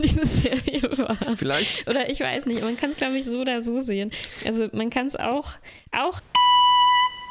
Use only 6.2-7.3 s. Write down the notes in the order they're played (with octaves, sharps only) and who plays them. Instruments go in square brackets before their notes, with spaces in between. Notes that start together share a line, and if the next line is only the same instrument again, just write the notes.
[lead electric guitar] B5